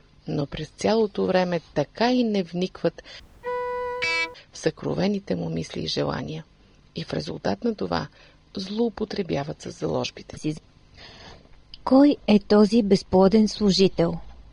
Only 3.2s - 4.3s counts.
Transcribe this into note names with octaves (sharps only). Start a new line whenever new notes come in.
B4
E4